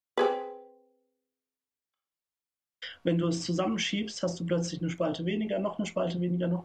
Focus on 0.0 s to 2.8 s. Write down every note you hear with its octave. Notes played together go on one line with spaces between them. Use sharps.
C4 G#4 B4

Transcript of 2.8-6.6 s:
wenn du es zusammenschiebst, hast du plötzlich eine Spalte weniger, noch eine Spalte weniger, noch